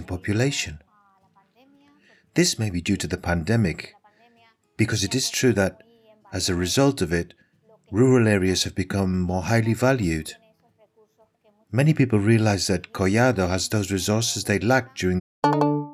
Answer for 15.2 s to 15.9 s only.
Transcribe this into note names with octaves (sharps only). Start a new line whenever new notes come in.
D3 D4
D#4
D4